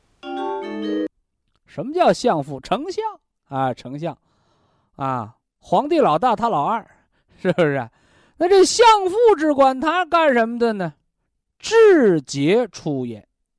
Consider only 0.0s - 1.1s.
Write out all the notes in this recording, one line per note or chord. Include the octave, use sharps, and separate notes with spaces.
C#4 F4 D5 G5
F4 G4 D5 A5 C#6
G#3 D#4 A4 E5
D#4 G#4 A#4 B4 D5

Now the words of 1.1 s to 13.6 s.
什么叫相父？丞相啊，丞相啊，皇帝老大，他老二，是不是？那这相父之官，他干什么的呢？治节出焉，